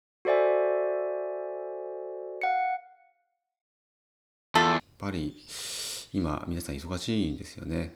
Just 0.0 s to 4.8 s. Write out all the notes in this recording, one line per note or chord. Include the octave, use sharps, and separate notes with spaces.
F#4 A4 C5 D5 E5 G#5
F5 F#5 C#7
E2 A3 F4 A4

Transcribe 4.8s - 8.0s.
ぱり今皆さん忙しいんですよね。